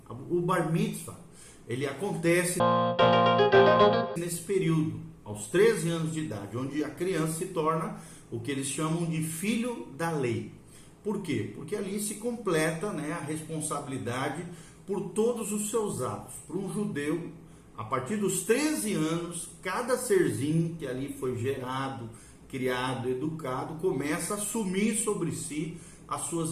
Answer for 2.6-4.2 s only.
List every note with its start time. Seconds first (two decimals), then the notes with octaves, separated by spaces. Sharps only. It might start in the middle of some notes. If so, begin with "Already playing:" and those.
Already playing: A#2 F3
2.99 F3 A#4
3.02 A#2
3.13 A#4
3.26 A#4
3.39 G#4
3.52 A#2 F3 G4
3.66 D#4
3.80 G#3
3.93 A#3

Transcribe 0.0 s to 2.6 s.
O Bar Mitzvah ele acontece